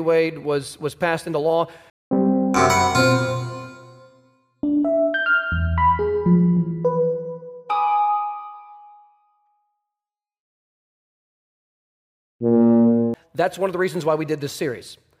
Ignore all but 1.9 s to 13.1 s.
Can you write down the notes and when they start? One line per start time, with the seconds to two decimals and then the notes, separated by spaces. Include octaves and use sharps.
2.11 G3 C4
2.54 F#2 C3
2.70 F#5 B5
2.95 B2 C4 F4 C5
4.63 D4
4.85 E5
5.14 G6
5.26 F6
5.52 E2
5.78 B5
5.99 G#4
6.26 F3
6.57 E3
6.85 B4
7.69 G#5 B5 D6 D#6
12.42 A#2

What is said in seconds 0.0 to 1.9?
Wade was, was passed into law.